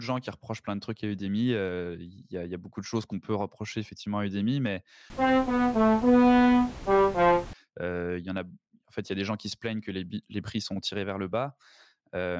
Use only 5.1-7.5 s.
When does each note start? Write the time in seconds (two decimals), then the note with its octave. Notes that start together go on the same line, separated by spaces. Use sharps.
5.19 C4
5.47 B3
5.75 A3
6.03 B3
6.87 G3
7.15 F3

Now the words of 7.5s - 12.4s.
euh, il y en a. En fait, il y a des gens qui se plaignent que les, les prix sont tirés vers le bas.